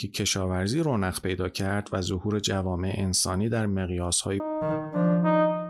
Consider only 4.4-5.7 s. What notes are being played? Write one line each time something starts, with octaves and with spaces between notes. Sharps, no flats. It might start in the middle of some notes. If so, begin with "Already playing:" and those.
Already playing: D#4
D#3
F3 D4
D#4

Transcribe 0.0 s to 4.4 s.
که کشاورزی رونق پیدا کرد و ظهور جوامع انسانی در مقیاسهای